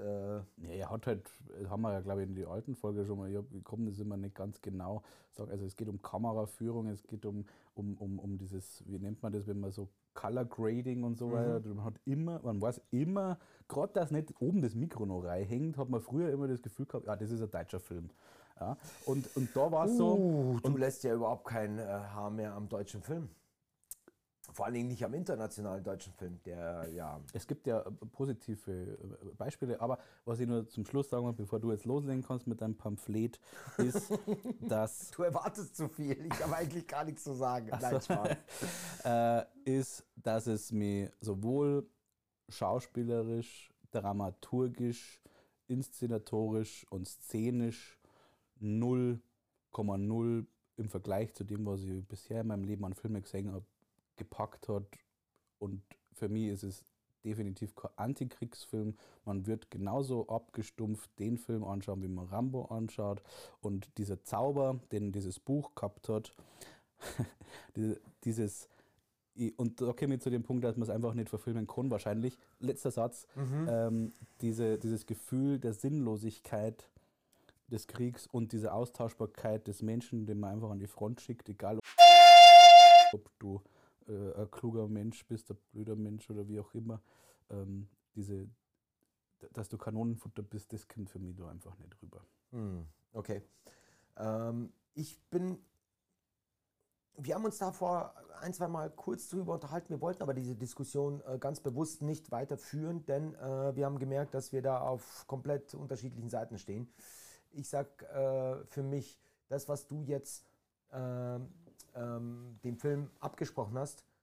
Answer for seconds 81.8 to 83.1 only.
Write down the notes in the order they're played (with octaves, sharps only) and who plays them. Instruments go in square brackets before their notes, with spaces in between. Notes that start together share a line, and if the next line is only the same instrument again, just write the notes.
[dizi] F5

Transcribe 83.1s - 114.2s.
ob du äh, ein kluger Mensch bist, ein blöder Mensch oder wie auch immer, ähm, diese, dass du Kanonenfutter bist, das kommt für mich da einfach nicht rüber. Hm, okay. Ähm, ich bin. Wir haben uns da vor ein, zwei Mal kurz drüber unterhalten. Wir wollten aber diese Diskussion äh, ganz bewusst nicht weiterführen, denn äh, wir haben gemerkt, dass wir da auf komplett unterschiedlichen Seiten stehen. Ich sag äh, für mich, das, was du jetzt ähm, ähm, dem Film abgesprochen hast,